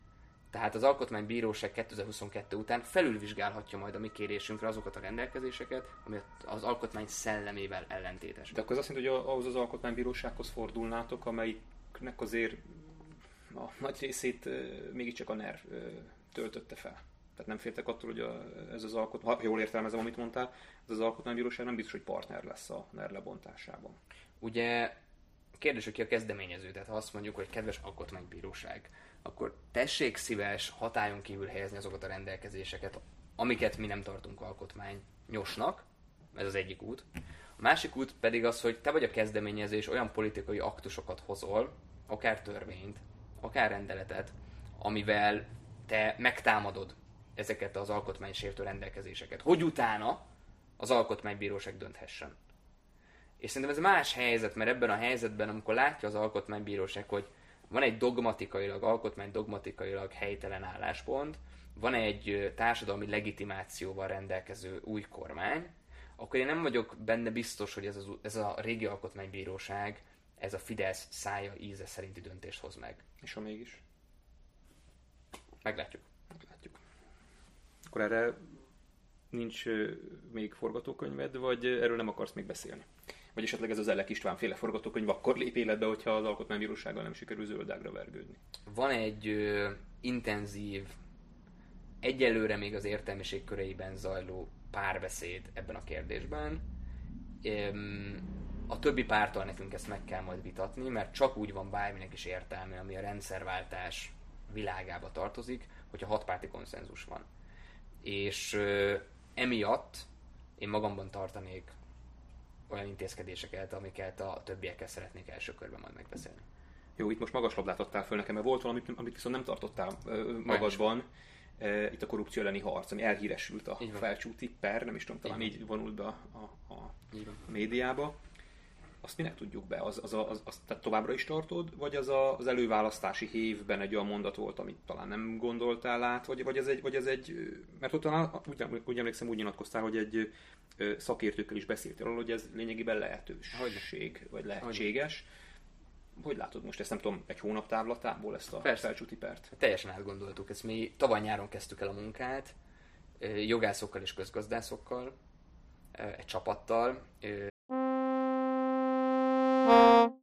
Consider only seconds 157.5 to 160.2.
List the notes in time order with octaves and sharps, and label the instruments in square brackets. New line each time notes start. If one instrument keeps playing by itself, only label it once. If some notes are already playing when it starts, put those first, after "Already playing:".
[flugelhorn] C4
[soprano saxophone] A#3